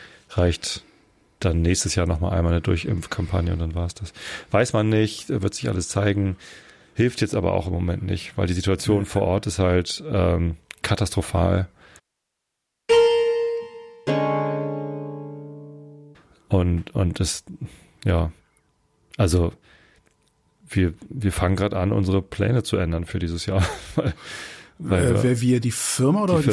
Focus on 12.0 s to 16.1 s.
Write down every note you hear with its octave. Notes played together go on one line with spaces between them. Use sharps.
A#4 A5 A#5 C6
D3 G#3 C#4 C#6